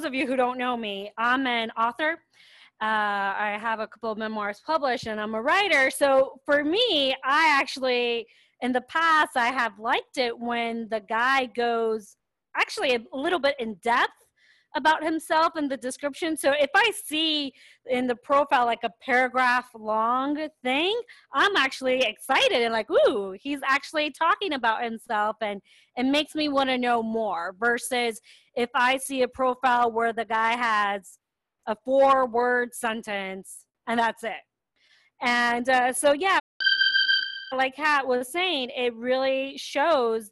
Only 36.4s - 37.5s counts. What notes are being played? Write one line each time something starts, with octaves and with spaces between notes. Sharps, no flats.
G6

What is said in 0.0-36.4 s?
of you who don't know me, I'm an author. Uh, I have a couple of memoirs published, and I'm a writer. So for me, I actually, in the past, I have liked it when the guy goes actually a little bit in depth about himself in the description. So if I see in the profile like a paragraph long thing, I'm actually excited and like, ooh, he's actually talking about himself and it makes me want to know more versus if I see a profile where the guy has a four word sentence and that's it. And uh, so, yeah,